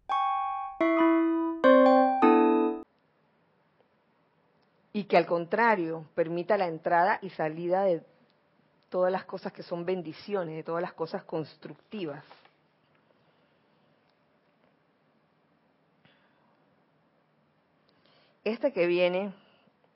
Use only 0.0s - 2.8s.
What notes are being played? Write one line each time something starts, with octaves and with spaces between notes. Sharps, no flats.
G5 G#5 C#6
E4 E5 C#6 C7
E4 B5 D#6
C4 C5 D5 C6 C#6
G5
B3 D4 E4 A4 A5 D#6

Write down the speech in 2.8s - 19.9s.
Y que al contrario permita la entrada y salida de todas las cosas que son bendiciones, de todas las cosas constructivas. Este que viene,